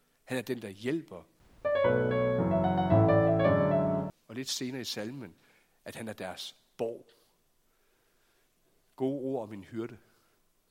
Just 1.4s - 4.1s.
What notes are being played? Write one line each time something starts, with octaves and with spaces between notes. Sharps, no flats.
D5
C#5
B1 B2 A3 B4
C#5
F#1 F#2 E3
E5
F#5
F#5
A1 A2 E3 A3 E5
D5
E5
C#5
F#2 D3 G#3 D5
E5